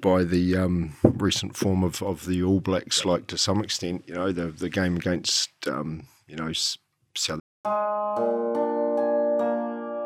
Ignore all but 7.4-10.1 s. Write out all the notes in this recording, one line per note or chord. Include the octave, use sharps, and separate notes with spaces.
G#3
A#2
D4
G#5
A#3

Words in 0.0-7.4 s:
by the um, recent form of, of the All Blacks, like to some extent. You know, the the game against um, you know South